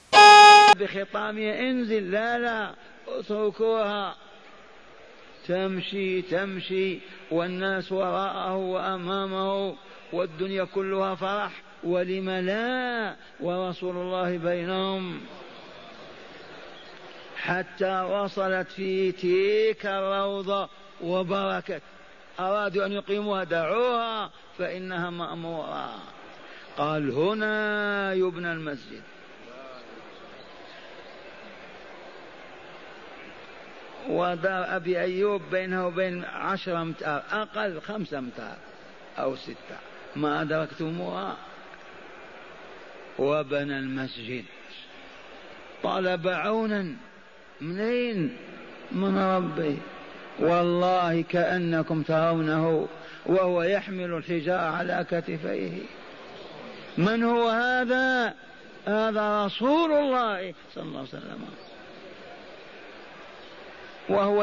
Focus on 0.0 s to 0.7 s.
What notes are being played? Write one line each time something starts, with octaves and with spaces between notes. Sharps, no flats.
G#4